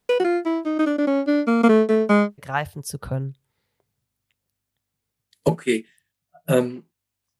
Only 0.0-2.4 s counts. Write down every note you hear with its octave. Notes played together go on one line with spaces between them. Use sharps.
B4
F#4
F4
E4
D#4
D#4
D4
D4
C#4
D4
A#3
A#3
A3
A3
G#3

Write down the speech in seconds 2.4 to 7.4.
greifen zu können. Okay. Ähm,